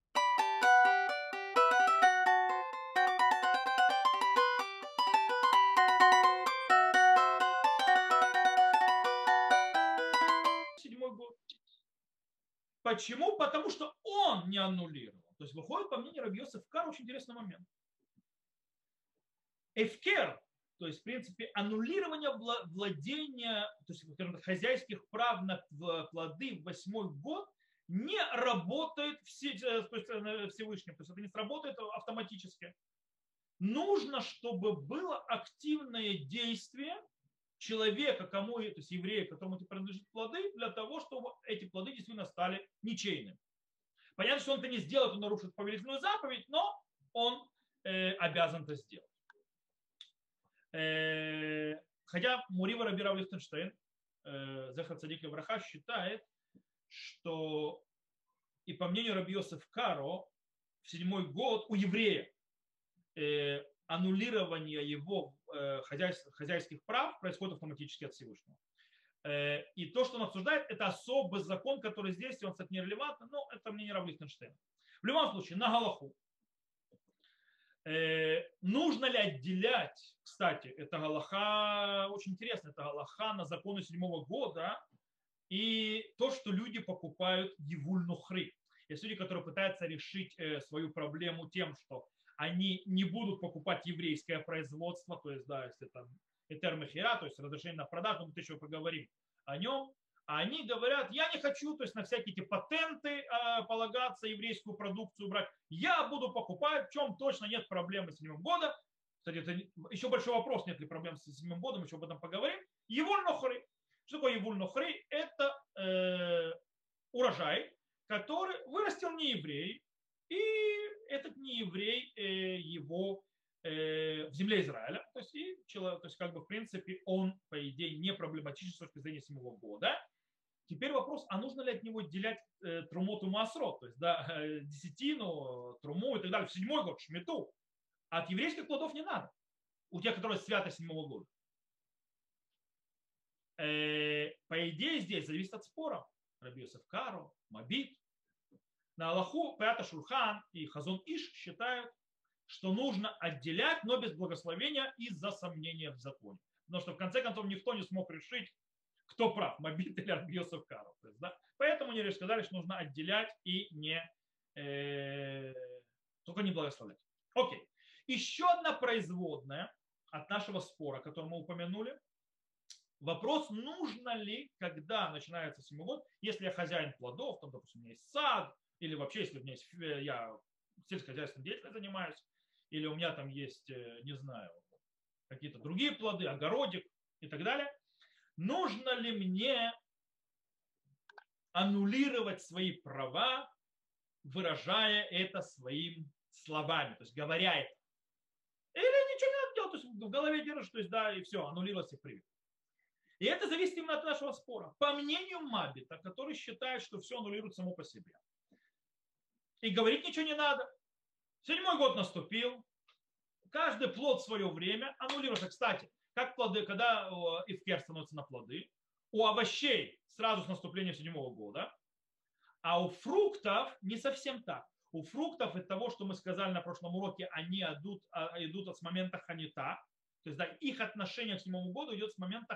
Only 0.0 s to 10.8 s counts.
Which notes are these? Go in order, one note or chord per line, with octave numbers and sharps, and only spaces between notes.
D5 B5
G4 A5
B4 F#5
G4
D5
G4
B4 E5
F#5
G4
E5
F#4 F#5
F#4 A5
C5
C5
F#4 G5
D6
F#4 B5
A5
C5 F#5
G5
C5 G5
F#5
D5 G5
C6
G4
B5
B4 C6
G4 D6
D5
B5
G4
A5
B4
C6
G4 B5
F#4 C6
B5
F#4 C6
B5
C5 C6
C5 D6
F#4 E5
F#4 F#5
C5 E5
C5 F#5
D5 A5
G5
F#4
F#5
B4 E5
F#5
F#4 G5
F#5
D5 F#5
A5
F#4
B5
B4 D6
F#4 A5
D5 F#5
E4 G5
B4
B5
E4
C6
D5 C6